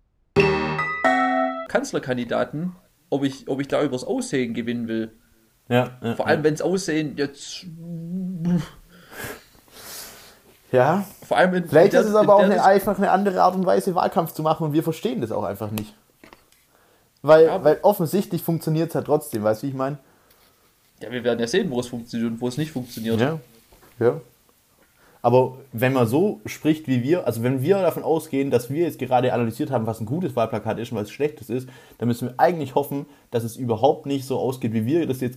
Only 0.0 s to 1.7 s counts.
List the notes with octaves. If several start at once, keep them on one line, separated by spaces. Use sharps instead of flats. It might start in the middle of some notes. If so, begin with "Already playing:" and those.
D#2 G3 E7
D#6 B6
C4 E5 F#5 A#6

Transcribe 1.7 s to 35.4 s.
Kanzlerkandidaten, ob ich, ob ich da übers Aussehen gewinnen will. Ja, ja Vor allem, ja. wenn es Aussehen jetzt. Ja. Vor allem in, Vielleicht in der, ist es aber auch eine, einfach eine andere Art und Weise, Wahlkampf zu machen und wir verstehen das auch einfach nicht. Weil, ja, weil offensichtlich funktioniert es ja trotzdem, weißt du, wie ich meine? Ja, wir werden ja sehen, wo es funktioniert und wo es nicht funktioniert. Ja. Ja. Aber wenn man so spricht wie wir, also wenn wir davon ausgehen, dass wir jetzt gerade analysiert haben, was ein gutes Wahlplakat ist und was schlechtes ist, dann müssen wir eigentlich hoffen, dass es überhaupt nicht so ausgeht, wie wir das jetzt